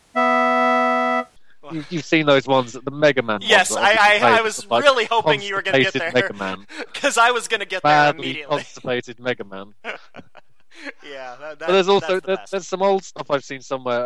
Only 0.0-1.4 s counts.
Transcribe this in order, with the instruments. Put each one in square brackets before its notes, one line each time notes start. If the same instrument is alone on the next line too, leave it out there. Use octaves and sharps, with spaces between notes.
[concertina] B3 E5